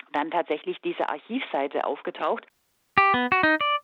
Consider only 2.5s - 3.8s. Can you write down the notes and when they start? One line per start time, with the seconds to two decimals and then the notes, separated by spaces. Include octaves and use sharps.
2.98 G4
3.14 B3
3.32 F#4
3.43 D#4
3.61 D5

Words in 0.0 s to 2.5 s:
dann tatsächlich diese Archivseite aufgetaucht.